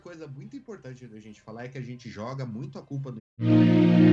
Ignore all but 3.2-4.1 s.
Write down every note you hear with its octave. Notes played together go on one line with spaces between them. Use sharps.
A#2 F3 D#4